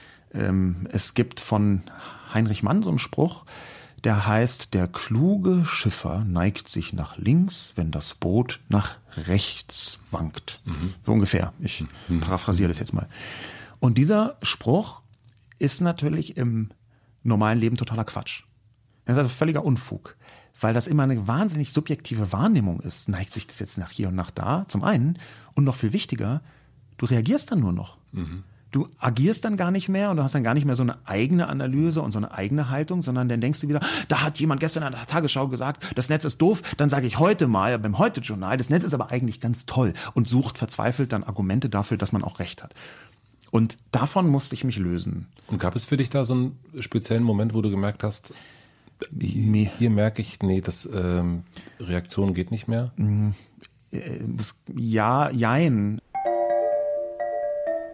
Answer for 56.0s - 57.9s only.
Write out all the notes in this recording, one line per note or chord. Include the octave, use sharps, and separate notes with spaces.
G5
F4 D5 F5
D5 F5
A4 D5
D5
F4
D5 F5
A4 D5
D5
E4 E5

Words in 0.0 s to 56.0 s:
Ähm, es gibt von Heinrich Mann so einen Spruch, der heißt, der kluge Schiffer neigt sich nach links, wenn das Boot nach rechts wankt. Mhm. So ungefähr. Ich mhm. paraphrasiere das jetzt mal. Und dieser Spruch ist natürlich im normalen Leben totaler Quatsch. Das ist also völliger Unfug, weil das immer eine wahnsinnig subjektive Wahrnehmung ist. Neigt sich das jetzt nach hier und nach da, zum einen. Und noch viel wichtiger, du reagierst dann nur noch. Mhm du agierst dann gar nicht mehr und du hast dann gar nicht mehr so eine eigene Analyse und so eine eigene Haltung, sondern dann denkst du wieder, da hat jemand gestern an der Tagesschau gesagt, das Netz ist doof, dann sage ich heute mal beim Heute-Journal, das Netz ist aber eigentlich ganz toll und sucht verzweifelt dann Argumente dafür, dass man auch recht hat. Und davon musste ich mich lösen. Und gab es für dich da so einen speziellen Moment, wo du gemerkt hast, hier, hier merke ich, nee, das ähm, Reaktion geht nicht mehr? Mm, äh, ja, jein.